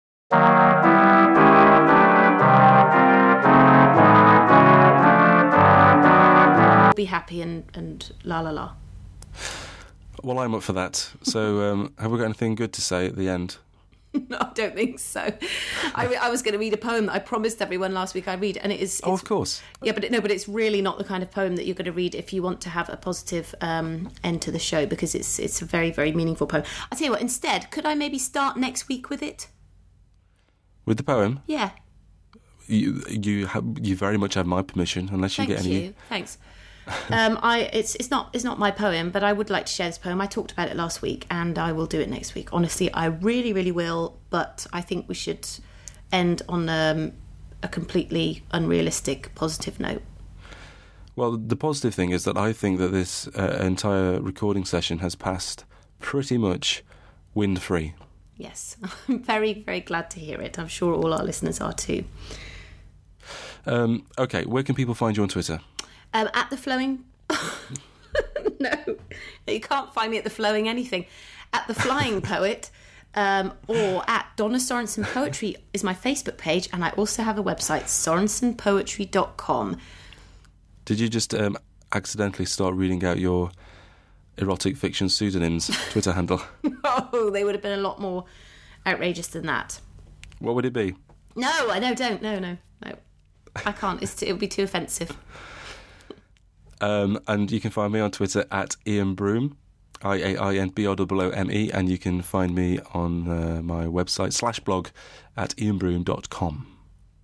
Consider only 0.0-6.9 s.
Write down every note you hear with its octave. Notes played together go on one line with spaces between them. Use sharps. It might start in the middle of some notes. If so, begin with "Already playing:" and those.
D#3 F#3 A#3
G3 B3 E4
D#3 G#3 C#4 E4 G4
F#3 A3 D4 G4 B4
C3 D#3 G3
G3 C4 F4 A#4
C#3 F#3 A3 C4 D#4
A2 E3 G#3 B3 D#4
C#3 E3 G#3 C#4 F#4
F3 A3 D4
G2 D3 F#3 B3 D4
D#3 F#3 B3 D4 F#4
A2 E3 G3 B3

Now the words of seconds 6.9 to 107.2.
be happy and and la la la. Well, I'm up for that. So, um, have we got anything good to say at the end? no, I don't think so. I, I was going to read a poem that I promised everyone last week I'd read, and it is. Oh, of course. Yeah, but it, no, but it's really not the kind of poem that you're going to read if you want to have a positive um, end to the show because it's it's a very very meaningful poem. I'll tell you what. Instead, could I maybe start next week with it? With the poem? Yeah you you have, you very much have my permission, unless you Thank get any. You. Thanks. um, I it's it's not it's not my poem, but I would like to share this poem. I talked about it last week, and I will do it next week. Honestly, I really really will. But I think we should end on um, a completely unrealistic positive note. Well, the positive thing is that I think that this uh, entire recording session has passed pretty much wind free. Yes, I'm very, very glad to hear it. I'm sure all our listeners are too. Um, okay, where can people find you on Twitter? Um, at the flowing. no, you can't find me at the flowing anything. At the flying poet. Um, or at Donna Sorensen Poetry is my Facebook page, and I also have a website, sorensenpoetry.com. Did you just um, accidentally start reading out your erotic fiction pseudonyms Twitter handle? oh, they would have been a lot more outrageous than that. What would it be? No, I no, don't, no, no, no. I can't. It's too, it would be too offensive. Um, and you can find me on Twitter at Ian Broome, I A I N B O O O M E, and you can find me on uh, my website slash blog at ianbroome.com.